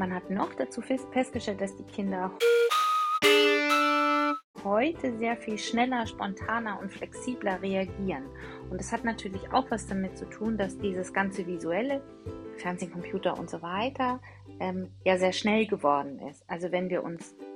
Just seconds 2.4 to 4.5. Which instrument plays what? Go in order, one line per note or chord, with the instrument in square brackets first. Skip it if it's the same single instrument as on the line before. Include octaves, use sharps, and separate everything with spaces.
[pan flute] A#4
D#6
[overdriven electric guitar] D4 [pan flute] G#4
[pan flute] E6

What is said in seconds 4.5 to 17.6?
heute sehr viel schneller, spontaner und flexibler reagieren. Und das hat natürlich auch was damit zu tun, dass dieses ganze visuelle, Fernsehen, Computer und so weiter, ähm, ja sehr schnell geworden ist. Also wenn wir uns